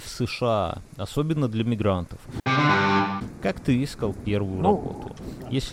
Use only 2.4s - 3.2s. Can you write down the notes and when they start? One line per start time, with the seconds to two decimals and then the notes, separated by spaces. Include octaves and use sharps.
2.47 C3
2.58 D3
2.69 G2